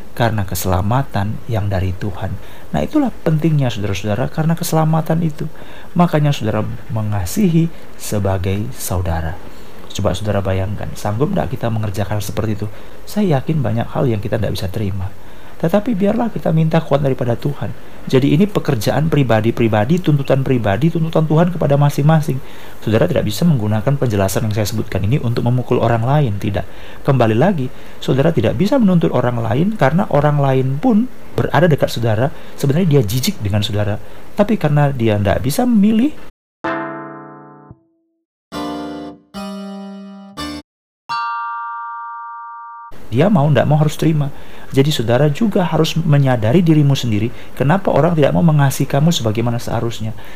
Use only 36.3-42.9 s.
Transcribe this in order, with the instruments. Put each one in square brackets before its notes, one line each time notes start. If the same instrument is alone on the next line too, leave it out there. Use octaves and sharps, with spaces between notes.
[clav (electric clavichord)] D3 G#3 C4 [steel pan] E4 C5 A5
[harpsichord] D#2 F3 D4 F4 B4
G3 D#5 D#6
D#2 D4 C5 D5 A5 C#6
[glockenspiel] A#5 D6 F6 G6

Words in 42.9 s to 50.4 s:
dia mau tidak mau harus terima. Jadi saudara juga harus menyadari dirimu sendiri kenapa orang tidak mau mengasihi kamu sebagaimana seharusnya.